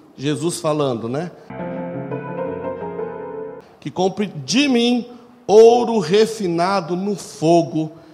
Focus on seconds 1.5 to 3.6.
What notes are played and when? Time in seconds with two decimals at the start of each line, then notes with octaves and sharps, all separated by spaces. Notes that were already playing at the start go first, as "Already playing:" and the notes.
Already playing: C2
1.59 F3
1.76 F3
1.94 C#3
2.11 C#3 A4 B4
2.28 F3
2.37 A#4 C5
2.46 F#2
2.63 F#2 A#4 C5
2.81 F3 G#4 A#4
2.99 A4 B4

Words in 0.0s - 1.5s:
Jesus falando, né?